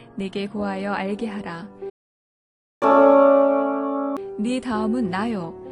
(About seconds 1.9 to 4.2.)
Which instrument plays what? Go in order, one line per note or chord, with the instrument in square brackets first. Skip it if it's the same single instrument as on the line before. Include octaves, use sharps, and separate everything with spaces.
[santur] A3 C#4 D5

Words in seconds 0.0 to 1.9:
내게 구하여 알게 하라.